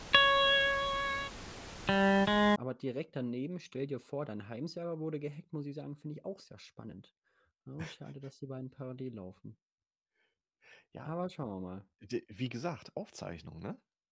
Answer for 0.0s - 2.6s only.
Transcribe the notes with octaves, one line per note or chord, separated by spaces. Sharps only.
C#5
G3
G#3